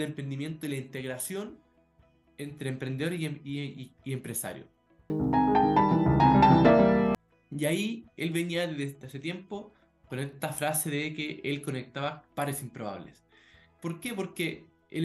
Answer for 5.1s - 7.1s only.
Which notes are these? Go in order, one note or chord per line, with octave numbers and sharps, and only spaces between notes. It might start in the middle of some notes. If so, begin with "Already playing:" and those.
Already playing: D#3 G#3
C2
C3 G#5 A#5
G#3
G5 A5
D#3
G3 A5 B5
E3
C#2
C3 G#5 A#5
G3
G5 A5
E3
A#3 D5 E5
G3